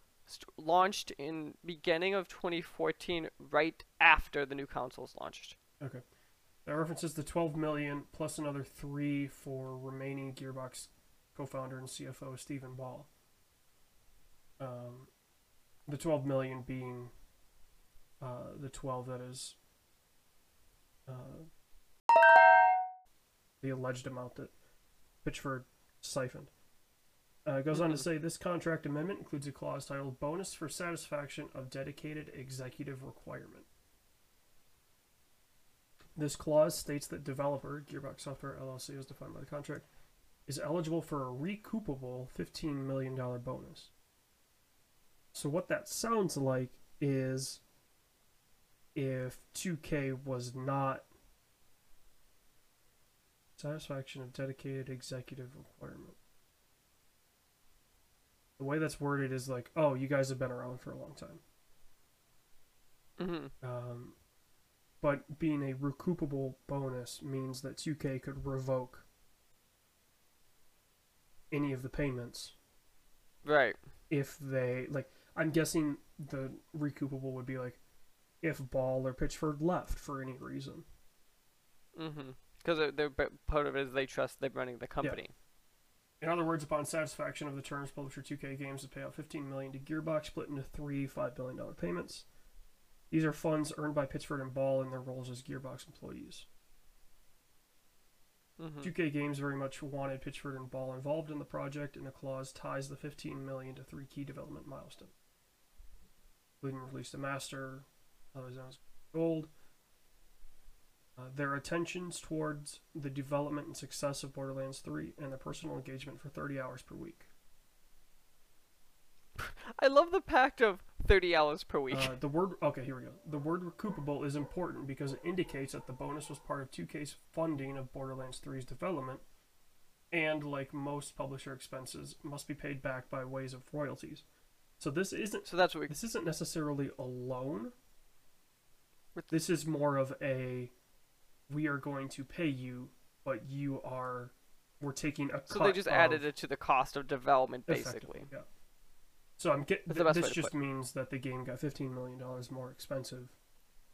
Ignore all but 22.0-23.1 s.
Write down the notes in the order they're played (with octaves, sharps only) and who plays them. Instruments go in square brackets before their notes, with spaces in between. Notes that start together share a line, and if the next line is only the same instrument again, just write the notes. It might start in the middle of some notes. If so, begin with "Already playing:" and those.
[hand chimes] A#5
E5
G6
A#5
F#5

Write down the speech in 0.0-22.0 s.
st- launched in beginning of 2014, right after the new consoles launched. Okay. That references the 12 million plus another three for remaining Gearbox co-founder and CFO Stephen Ball. Um, the 12 million being uh, the 12 that is uh,